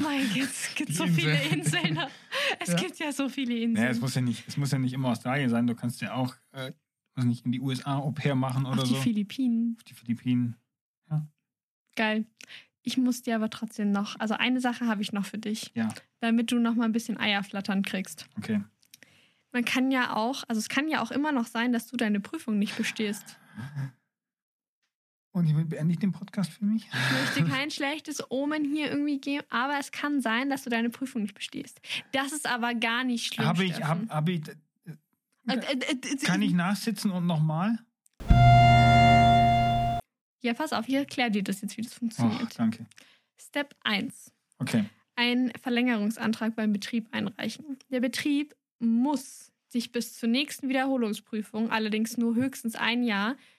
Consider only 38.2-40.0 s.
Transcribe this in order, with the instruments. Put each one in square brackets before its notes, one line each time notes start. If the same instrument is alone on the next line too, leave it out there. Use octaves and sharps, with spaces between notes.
[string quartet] D#2 F5 [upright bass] B2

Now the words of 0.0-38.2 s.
Mein Gott, es gibt Die so Insel. viele Inseln. Es Ja. gibt ja so viele Naja, Inseln. es muss ja nicht, es muss ja nicht immer Australien sein. Du kannst ja auch, äh, weiß nicht, in die USA Au pair machen oder Auf die so. Philippinen. Auf die Philippinen. Geil. Ich muss dir aber trotzdem noch, also eine Sache habe ich noch für dich, Ja, damit du noch mal ein bisschen Eierflattern kriegst. okay. Man kann ja auch, also es kann ja auch immer noch sein, dass du deine Prüfung nicht bestehst. Und hiermit beende ich den Podcast für mich. Ich möchte kein schlechtes Omen hier irgendwie geben, aber es kann sein, dass du deine Prüfung nicht bestehst. Das ist aber gar nicht schlimm. Habe ich, hab, hab ich, Äh, äh, äh, kann ich nachsitzen und nochmal?